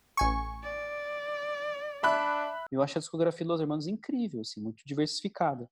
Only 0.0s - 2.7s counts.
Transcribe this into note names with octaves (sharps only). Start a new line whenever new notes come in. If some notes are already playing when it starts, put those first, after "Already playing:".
A1 G#5 C#6
D5
D4 E5 B5 F#6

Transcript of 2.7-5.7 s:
Eu acho a discografia de Los Hermanos incrível, assim, muito diversificada.